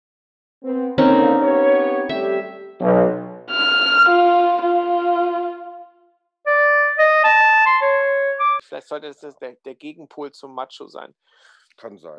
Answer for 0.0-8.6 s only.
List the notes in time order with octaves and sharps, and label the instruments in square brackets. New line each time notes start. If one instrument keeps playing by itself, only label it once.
[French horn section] B3 C4
[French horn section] D3 A#3 [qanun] C4 C#4 D#4
[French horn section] B3 G4 C#5
[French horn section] G3 A3 G4 [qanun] E5
[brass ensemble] B1
[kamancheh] F6
F4
F4
[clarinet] D5
D#5
A5
C6
C#5
D6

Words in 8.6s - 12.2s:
Vielleicht sollte es ja. der, der, Gegenpol zum Macho sein. Kann sein.